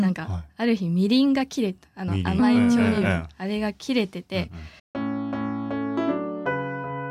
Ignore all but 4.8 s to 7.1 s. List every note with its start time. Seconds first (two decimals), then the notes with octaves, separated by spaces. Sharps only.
4.95 A2 C#4
5.33 A2 C#4
5.70 A3 C#4
5.97 E4
6.08 F#3 D4
6.45 C#3 B4
6.84 C#3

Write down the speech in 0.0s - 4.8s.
なんか、はい。ある日みりんが切れた、あの甘い調味料、あれが切れてて、